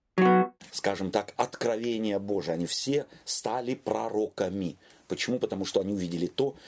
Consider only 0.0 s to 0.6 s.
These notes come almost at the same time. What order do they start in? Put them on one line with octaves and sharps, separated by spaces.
F#3 F#4 B3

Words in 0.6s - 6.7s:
скажем так, откровения Божие. Они все стали пророками. Почему? Потому что они увидели то,